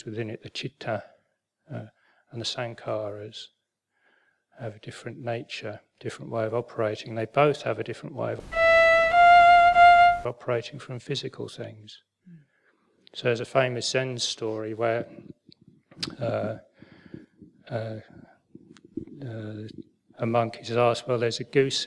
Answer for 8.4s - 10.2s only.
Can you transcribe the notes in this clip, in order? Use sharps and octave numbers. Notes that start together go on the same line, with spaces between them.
E5
F5
F5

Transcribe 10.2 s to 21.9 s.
operating from physical things. Mm. So there's a famous Zen story where uh, uh, uh, a monkey has asked, well, there's a goose